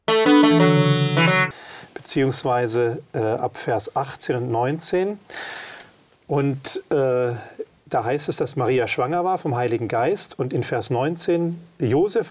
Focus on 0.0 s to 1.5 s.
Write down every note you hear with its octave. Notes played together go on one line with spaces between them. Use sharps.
A3
B3 D4
A3
E3
D3 F#3
C#3
E3
F#3